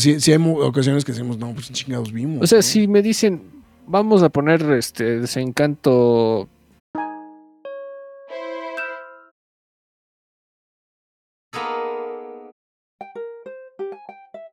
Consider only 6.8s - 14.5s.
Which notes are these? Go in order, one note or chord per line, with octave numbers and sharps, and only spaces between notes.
D#4 G#5
C#5
E4 C5
E6 F6 G6 E7
A#3 B3 D#4 G#4 A4
G5
A#4
C5
G4
G#5
G5
E5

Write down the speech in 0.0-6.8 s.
sí hay ocasiones que decimos, no, pues chingados vimos. O sea, ¿no? si me dicen, vamos a poner este desencanto